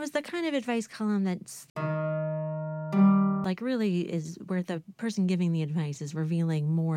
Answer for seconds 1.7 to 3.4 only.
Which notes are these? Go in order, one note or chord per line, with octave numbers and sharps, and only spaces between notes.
D#3
G3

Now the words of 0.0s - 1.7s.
it was the kind of advice column that's